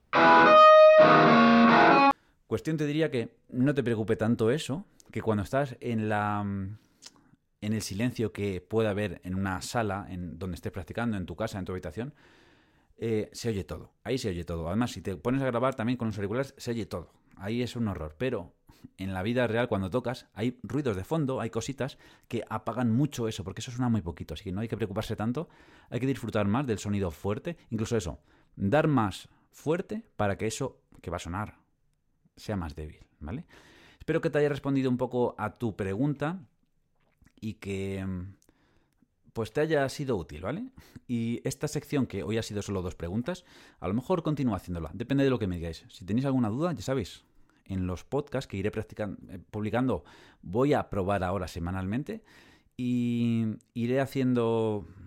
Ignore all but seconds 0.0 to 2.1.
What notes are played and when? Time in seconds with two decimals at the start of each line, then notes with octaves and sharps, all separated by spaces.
0.15 B3 E4 F#4 G#4 B4 D5
0.46 D#5
1.00 D#3 A3 B3 D#4 F4
1.26 A#3 C#5
1.69 E3 F#3 D4 F4 G#4 A#4
1.91 C#4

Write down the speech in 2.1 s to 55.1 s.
cuestión te diría que no te preocupe tanto eso, que cuando estás en la en el silencio que pueda haber en una sala, en donde estés practicando, en tu casa, en tu habitación, eh, se oye todo. Ahí se oye todo. Además, si te pones a grabar también con los auriculares, se oye todo. Ahí es un horror. Pero en la vida real, cuando tocas, hay ruidos de fondo, hay cositas que apagan mucho eso, porque eso suena muy poquito. Así que no hay que preocuparse tanto. Hay que disfrutar más del sonido fuerte. Incluso eso, dar más fuerte para que eso que va a sonar sea más débil. ¿Vale? Espero que te haya respondido un poco a tu pregunta y que pues te haya sido útil, ¿vale? Y esta sección, que hoy ha sido solo dos preguntas, a lo mejor continúo haciéndola, depende de lo que me digáis. Si tenéis alguna duda, ya sabéis, en los podcasts que iré eh, publicando, voy a probar ahora semanalmente y iré haciendo